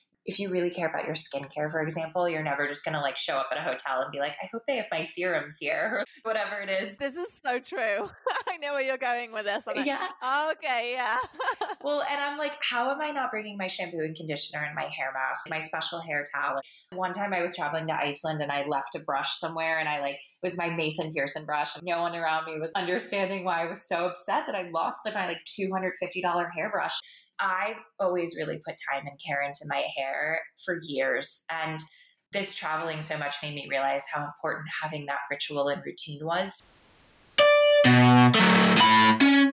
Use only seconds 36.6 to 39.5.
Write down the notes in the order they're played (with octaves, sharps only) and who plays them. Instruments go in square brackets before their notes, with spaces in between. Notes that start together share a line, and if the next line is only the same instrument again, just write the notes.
[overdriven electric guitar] D5
B2
F#3 A3
A2 B5
C#4